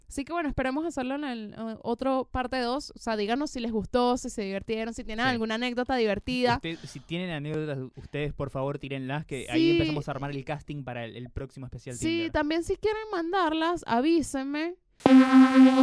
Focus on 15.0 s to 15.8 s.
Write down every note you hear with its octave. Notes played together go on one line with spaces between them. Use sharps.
C4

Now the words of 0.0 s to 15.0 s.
Así que bueno, esperemos hacerlo en el eh, otro parte 2. O sea, díganos si les gustó, si se divirtieron, si tienen Sí. alguna anécdota divertida. Usted- si tienen anécdotas, ustedes por favor tírenlas, que Sí. ahí empezamos a armar el casting para el, el próximo especial Sí, Tinder. también si quieren mandarlas, avísenme